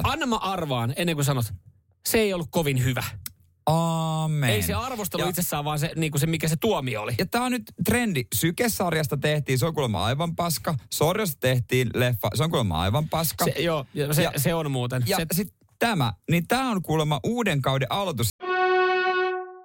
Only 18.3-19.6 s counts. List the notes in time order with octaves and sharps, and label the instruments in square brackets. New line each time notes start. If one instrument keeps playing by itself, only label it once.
[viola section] F#4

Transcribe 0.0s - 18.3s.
Joo. Anna mä arvaan, ennen kuin sanot. Se ei ollut kovin hyvä. Amen. Ei se arvostelu Ja- itsessään, vaan se, niin kuin se, mikä se tuomio oli. Ja tää on nyt trendi. Sykesarjasta tehtiin, se on kuulemma aivan paska. Sorjosta tehtiin leffa, se on kuulemma aivan paska. Se, joo, se, Ja- se on muuten. ja se, sit tämä, niin tämä on kuulemma uuden kauden aloitus.